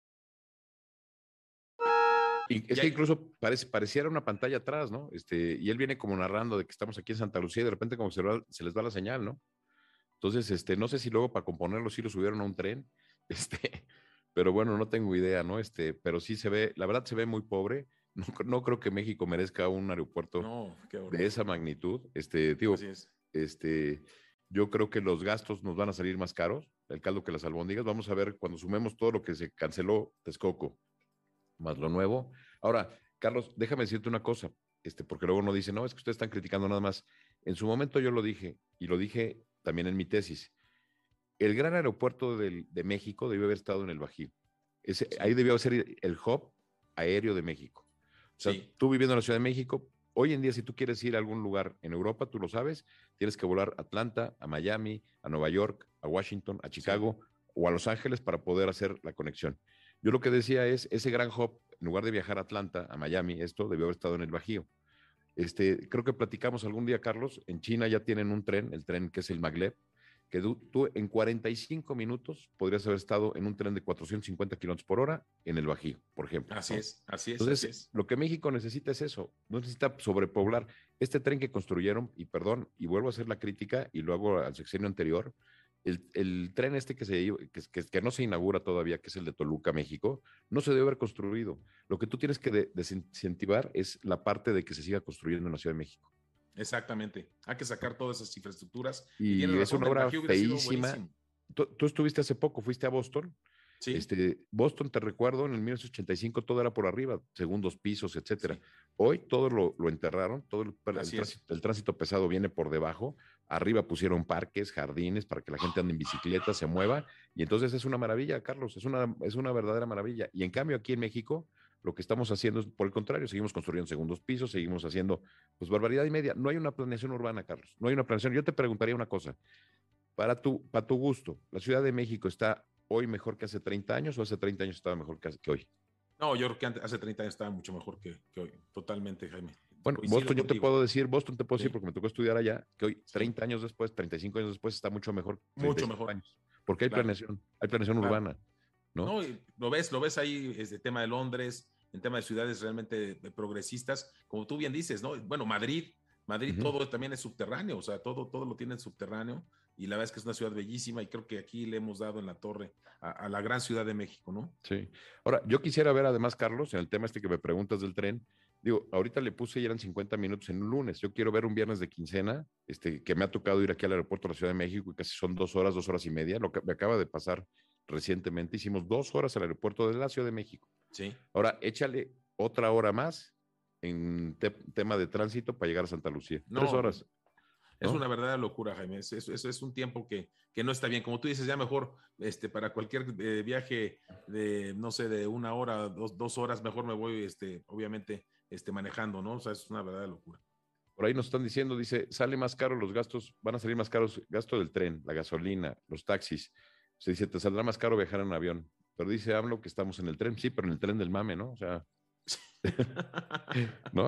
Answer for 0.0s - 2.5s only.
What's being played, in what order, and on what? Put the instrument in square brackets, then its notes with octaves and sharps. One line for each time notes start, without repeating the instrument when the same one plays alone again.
[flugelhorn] A#4 [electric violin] G#5 E6